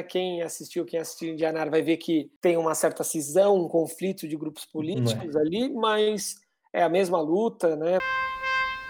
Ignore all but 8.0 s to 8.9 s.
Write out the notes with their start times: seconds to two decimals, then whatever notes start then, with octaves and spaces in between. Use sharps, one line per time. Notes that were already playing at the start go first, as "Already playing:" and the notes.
Already playing: C5
8.43 C5